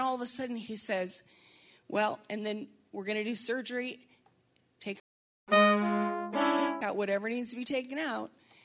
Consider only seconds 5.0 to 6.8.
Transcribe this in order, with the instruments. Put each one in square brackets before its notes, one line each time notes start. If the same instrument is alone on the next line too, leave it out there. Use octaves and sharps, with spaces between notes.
[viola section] G#3 [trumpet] D#5
[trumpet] F4
[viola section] C#4 E4 [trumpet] D4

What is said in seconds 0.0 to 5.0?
all of a sudden he says, Well, and then we're going to do surgery, take